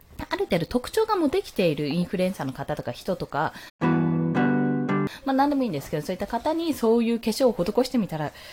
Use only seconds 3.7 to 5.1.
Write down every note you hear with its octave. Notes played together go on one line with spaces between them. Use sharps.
G2 E3 B3 F#4 B4
D3 G3 B3 F#4
D3 G3 D4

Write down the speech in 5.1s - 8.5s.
まあ何でもいいんですけど、そういった方にそういう化粧を施してみたら、